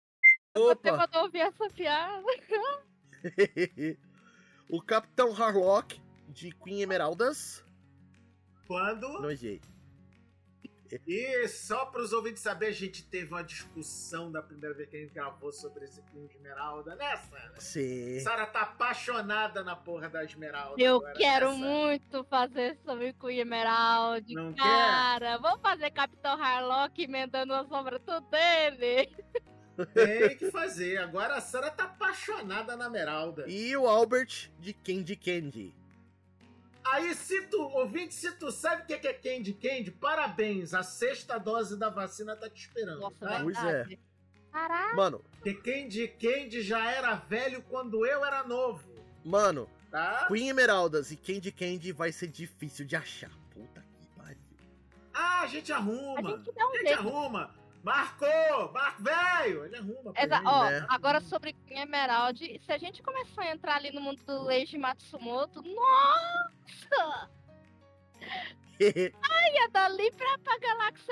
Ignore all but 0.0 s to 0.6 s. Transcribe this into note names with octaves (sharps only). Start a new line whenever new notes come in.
C7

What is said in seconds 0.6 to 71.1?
eu Opa. vou ter quando eu ouvir essa piada. o Capitão Harlock, de Queen Emeraldas. Quando Nojei. E só para os ouvintes saber, a gente teve uma discussão da primeira vez que a gente gravou sobre esse filme de Esmeralda, né, Sara? Sim. Sara tá apaixonada na porra da Esmeralda. Eu agora, quero né, muito fazer sobre Queen Emerald. Não cara, vamos fazer Capitão Harlock emendando a sombra tudo dele. Tem que fazer. Agora a Sara tá apaixonada na Esmeralda. E o Albert, de Candy Candy. Aí, se tu, ouvinte, se tu sabe o que que é Candy Candy, parabéns. A sexta dose da vacina tá te esperando, Nossa, tá? Pois verdade. Caraca, Mano, Porque Candy Candy já era velho quando eu era novo, mano, tá? Queen Emeraldas e Candy Candy vai ser difícil de achar. Puta que pariu. Ah, a gente arruma. a gente dá um A gente jeito. arruma. Marcou! Marco velho! Ele arruma. Exa- gente. ó, né? agora sobre Queen Emerald, se a gente começar a entrar ali no mundo do Leiji Matsumoto, nossa! Ia dali pra, pra Galaxy